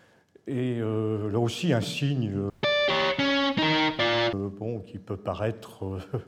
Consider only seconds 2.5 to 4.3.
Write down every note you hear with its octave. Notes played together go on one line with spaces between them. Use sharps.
D5
G4 C#5
C#4
D#4 A#4
F4 D5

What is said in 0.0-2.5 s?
et euh, là aussi un signe